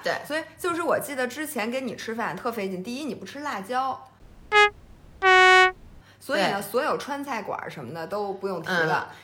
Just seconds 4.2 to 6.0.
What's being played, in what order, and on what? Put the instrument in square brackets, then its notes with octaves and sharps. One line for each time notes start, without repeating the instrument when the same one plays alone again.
[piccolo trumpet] G#4
F#4